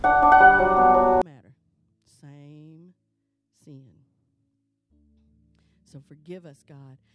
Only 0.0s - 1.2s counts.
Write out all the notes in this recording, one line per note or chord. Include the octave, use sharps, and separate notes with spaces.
D4 F#5
D4
F#5
G3
F#3
B3
F#3